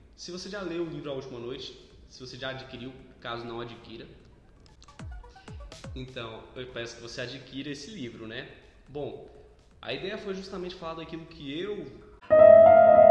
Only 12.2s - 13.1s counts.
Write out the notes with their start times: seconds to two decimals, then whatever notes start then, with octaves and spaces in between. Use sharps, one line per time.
12.31 D#5
12.39 E5
12.66 F5
12.87 D#5
12.95 E5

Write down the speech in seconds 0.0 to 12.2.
Se você já leu o livro A Última Noite, se você já adquiriu, caso não adquira, então eu peço que você adquira esse livro, né? Bom, a ideia foi justamente falar daquilo que eu